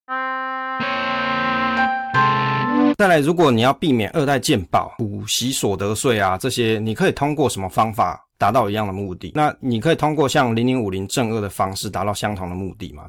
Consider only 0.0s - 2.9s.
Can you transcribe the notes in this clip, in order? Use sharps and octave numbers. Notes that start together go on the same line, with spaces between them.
C4
A#3 C#5
G5
C3 G#3 A4 C5
B3 D4